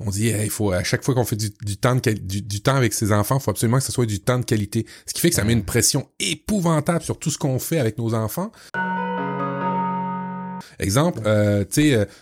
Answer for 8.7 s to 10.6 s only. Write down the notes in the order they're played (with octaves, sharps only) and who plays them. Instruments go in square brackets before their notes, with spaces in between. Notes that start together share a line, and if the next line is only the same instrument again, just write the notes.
[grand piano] F#3 [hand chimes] F#6
[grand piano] B4
C#3
[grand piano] C#4 [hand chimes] D#6
[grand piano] F#3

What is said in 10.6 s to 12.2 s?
Exemple, euh, tu sais,